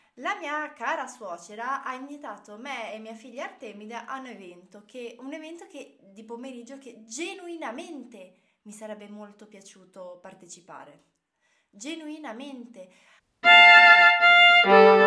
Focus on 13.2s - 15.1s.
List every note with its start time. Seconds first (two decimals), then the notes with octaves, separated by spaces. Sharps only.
13.44 F5 A5
14.21 F5
14.67 G3 A4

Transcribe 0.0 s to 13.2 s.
la mia cara suocera ha invitato me e mia figlia Artemida a un evento, che, un evento che, di pomeriggio che genuinamente mi sarebbe molto piaciuto partecipare. Genuinamente.